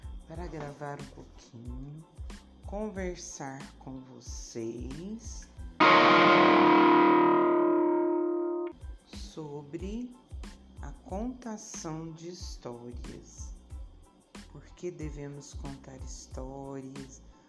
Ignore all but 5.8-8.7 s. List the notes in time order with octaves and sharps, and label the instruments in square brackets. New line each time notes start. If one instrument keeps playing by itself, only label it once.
[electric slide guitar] D#4 F4 A#4 C#5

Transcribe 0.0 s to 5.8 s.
para gravar um pouquinho, conversar com vocês